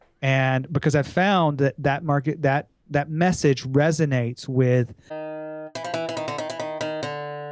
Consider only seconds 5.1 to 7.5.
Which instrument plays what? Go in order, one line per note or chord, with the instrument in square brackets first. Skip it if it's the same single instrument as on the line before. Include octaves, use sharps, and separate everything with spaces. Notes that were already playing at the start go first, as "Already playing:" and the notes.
Already playing: [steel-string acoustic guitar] D#3
E3
F3
E3
E3
D#3
D3
D#3
E3
D#3
D#3
D3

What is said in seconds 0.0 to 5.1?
And because I've found that that market that that message resonates with